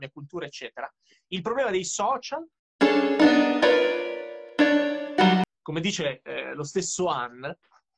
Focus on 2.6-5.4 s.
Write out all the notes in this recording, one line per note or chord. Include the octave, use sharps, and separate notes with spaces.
C#4 D4 G#4 A4 C#5
B3 D4 D#4
F4 A#4 B4 C#5 D5
D4 C#5 D5
F#3 G3 F#4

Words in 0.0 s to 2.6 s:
mia cultura, eccetera. Il problema dei social,